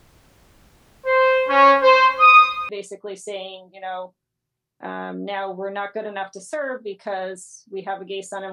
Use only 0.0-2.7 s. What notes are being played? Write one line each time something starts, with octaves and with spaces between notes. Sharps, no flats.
C5
C#4
C5
D#6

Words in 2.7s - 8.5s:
basically saying you know um, now we're not good enough to serve because we have a gay son and